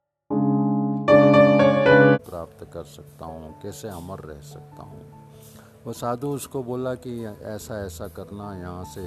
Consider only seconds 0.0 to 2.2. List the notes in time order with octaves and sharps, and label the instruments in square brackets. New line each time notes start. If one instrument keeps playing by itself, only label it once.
[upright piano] C#3 G#3 D4
[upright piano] C#3 G#3 D4 [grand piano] D5
[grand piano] D5
C#5
[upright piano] C#3 G#3 D4 [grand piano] B4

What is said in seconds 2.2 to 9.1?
प्राप्त कर सकता हूँ, कैसे अमर रह सकता हूँ। वो साधु उसको बोला कि ऐसा ऐसा करना, यहाँ से